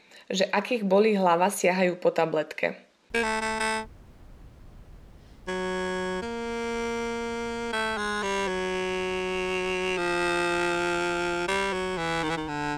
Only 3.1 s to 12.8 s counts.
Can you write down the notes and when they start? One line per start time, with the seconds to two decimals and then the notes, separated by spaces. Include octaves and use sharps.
3.14 A#3
3.23 A3
3.41 A3
3.60 A3
5.48 F#3
6.22 A#3
7.73 A3
7.97 G#3
8.23 G3
8.48 F#3
9.97 F3
11.48 G3
11.73 F#3
11.97 E3
12.23 D#3
12.30 E3
12.37 D#3
12.48 D3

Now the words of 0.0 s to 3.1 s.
že akých bolí hlava siahajú po tabletke.